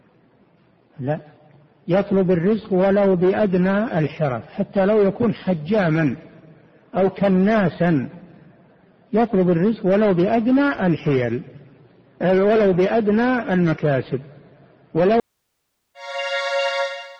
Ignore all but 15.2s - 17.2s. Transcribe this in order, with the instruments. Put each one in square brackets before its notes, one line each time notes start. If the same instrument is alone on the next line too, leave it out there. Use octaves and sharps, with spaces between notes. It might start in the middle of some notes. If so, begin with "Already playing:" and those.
[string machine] C#5 F5 A#5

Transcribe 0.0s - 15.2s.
لا. يطلب الرزق ولو بأدنى الحرف حتى لو يكون حجاما أو كناسا. يطلب الرزق ولو بأدنى الحيل ولو بأدنى المكاسب ولو